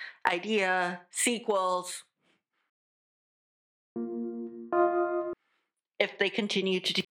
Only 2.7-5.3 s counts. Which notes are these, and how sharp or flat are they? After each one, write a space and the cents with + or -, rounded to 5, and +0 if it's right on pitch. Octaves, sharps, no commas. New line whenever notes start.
A#3 +0 F4 +0
F4 +0 D#5 +0 D#6 +0